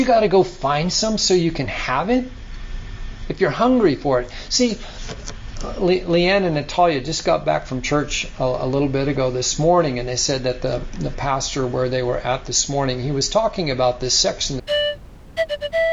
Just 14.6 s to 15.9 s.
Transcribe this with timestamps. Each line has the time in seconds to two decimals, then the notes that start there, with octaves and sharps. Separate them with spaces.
14.68 D5
15.37 E5
15.49 D5
15.61 D5
15.72 E5